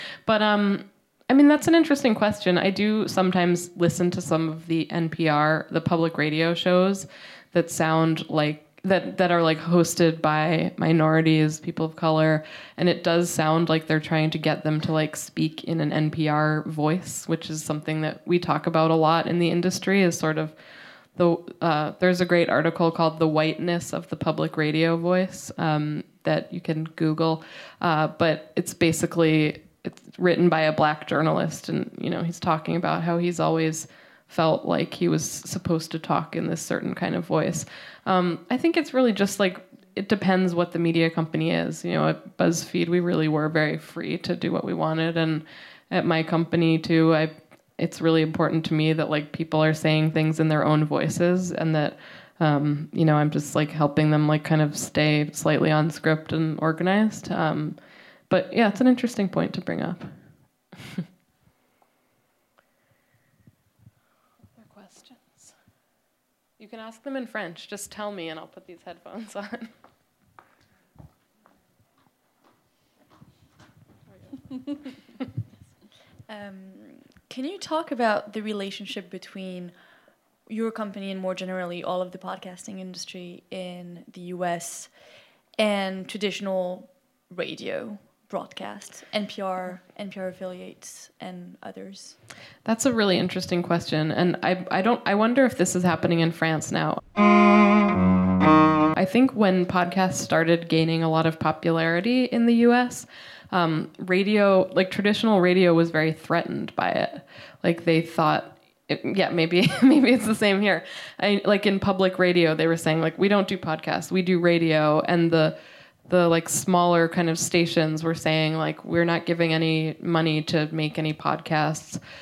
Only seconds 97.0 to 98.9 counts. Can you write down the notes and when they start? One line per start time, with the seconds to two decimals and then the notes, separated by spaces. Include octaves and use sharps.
97.17 G#3 F4
97.93 F#2
98.41 D#3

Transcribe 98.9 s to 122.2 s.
I think when podcasts started gaining a lot of popularity in the U.S. Um, radio, like traditional radio, was very threatened by it. Like they thought yeah, maybe maybe it's the same here. I, like in public radio, they were saying like we don't do podcasts, we do radio, and the the like smaller kind of stations were saying like we're not giving any money to make any podcasts.